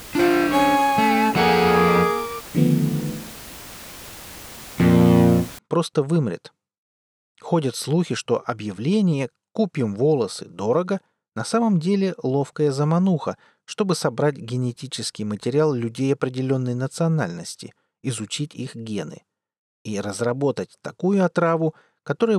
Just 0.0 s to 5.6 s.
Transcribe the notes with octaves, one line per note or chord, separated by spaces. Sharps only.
D4 F4 C5
C#4 C#5 G#5
A3 C#4
F3 A#3 F4 G#4 A4 F#5 G#5
A#4 D6
D3 D#3 F3 A3 B3
F2 A#2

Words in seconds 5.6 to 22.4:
просто вымрет. Ходят слухи, что объявление «купим волосы дорого» на самом деле ловкая замануха, чтобы собрать генетический материал людей определенной национальности, изучить их гены– и разработать такую отраву, которая